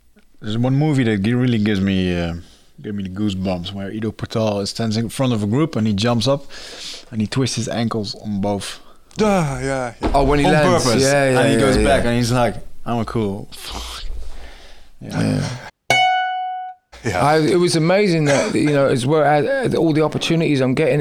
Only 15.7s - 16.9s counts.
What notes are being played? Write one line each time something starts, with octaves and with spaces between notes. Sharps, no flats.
F#5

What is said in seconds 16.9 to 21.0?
Yeah. I, it was amazing that you know as well as all the opportunities I'm getting